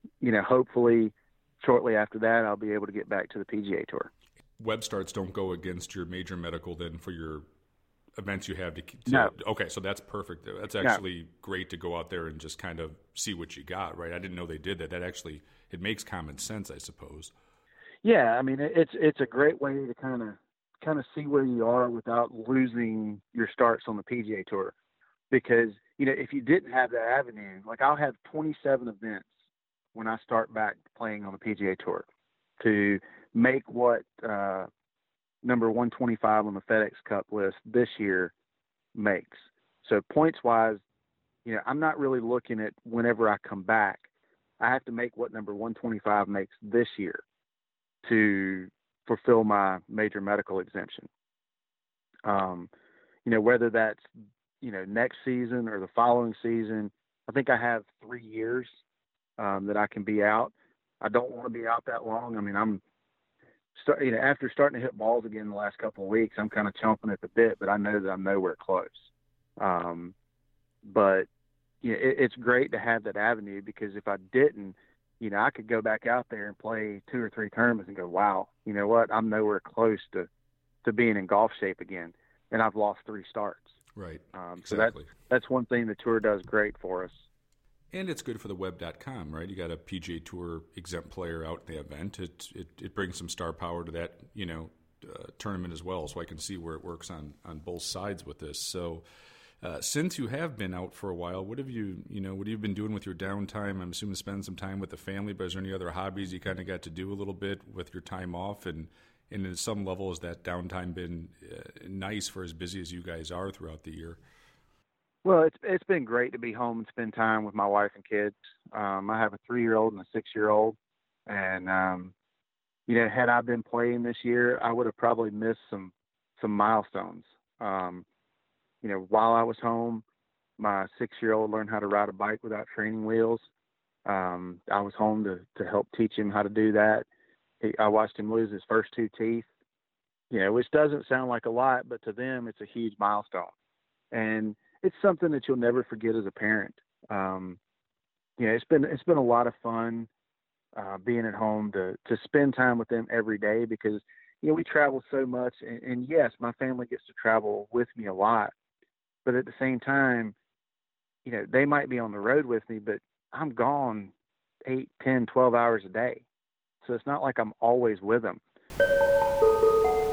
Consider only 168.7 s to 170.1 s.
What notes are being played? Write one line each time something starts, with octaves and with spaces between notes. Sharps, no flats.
C#5
A5
A5
A4
A4
F#5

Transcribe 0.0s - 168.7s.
you know, hopefully shortly after that, I'll be able to get back to the PGA tour. Web starts don't go against your major medical then for your events you have to, to no. okay so that's perfect that's actually no. great to go out there and just kind of see what you got right i didn't know they did that that actually it makes common sense i suppose yeah i mean it's it's a great way to kind of kind of see where you are without losing your starts on the PGA Tour. Because you know, if you didn't have that avenue, like I'll have 27 events when I start back playing on the PGA Tour to make what uh, number 125 on the FedEx Cup list this year makes. So points wise, you know, I'm not really looking at whenever I come back. I have to make what number 125 makes this year to fulfill my major medical exemption. Um, you know, whether that's you know next season or the following season, I think I have three years um, that I can be out. I don't want to be out that long. I mean, I'm start, you know after starting to hit balls again the last couple of weeks, I'm kind of chomping at the bit, but I know that I'm nowhere close. Um, but you know, it, it's great to have that avenue because if I didn't, you know, I could go back out there and play two or three tournaments and go, wow, you know what? I'm nowhere close to to being in golf shape again, and I've lost three starts. Right. Um, exactly. So that that's one thing the tour does great for us. And it's good for the web.com, right? You got a PGA Tour exempt player out in the event. It, it, it brings some star power to that, you know, uh, tournament as well. So I can see where it works on, on both sides with this. So uh, since you have been out for a while, what have you, you know, what have you been doing with your downtime? I'm assuming spend some time with the family, but is there any other hobbies you kind of got to do a little bit with your time off? And, and at some level, has that downtime been uh, nice for as busy as you guys are throughout the year? Well, it's it's been great to be home and spend time with my wife and kids. Um, I have a three year old and a six year old, and um, you know, had I been playing this year, I would have probably missed some some milestones. Um, you know, while I was home, my six year old learned how to ride a bike without training wheels. Um, I was home to to help teach him how to do that. He, I watched him lose his first two teeth. You know, which doesn't sound like a lot, but to them, it's a huge milestone. And it's something that you'll never forget as a parent. Um, you know, it's been it's been a lot of fun uh, being at home to to spend time with them every day because you know we travel so much, and, and yes, my family gets to travel with me a lot, but at the same time, you know, they might be on the road with me, but I'm gone eight, ten, twelve hours a day, so it's not like I'm always with them,